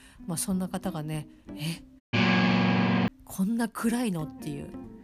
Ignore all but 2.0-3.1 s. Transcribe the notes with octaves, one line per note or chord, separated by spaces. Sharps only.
A#2 F#3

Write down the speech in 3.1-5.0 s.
こんな暗いのっていう、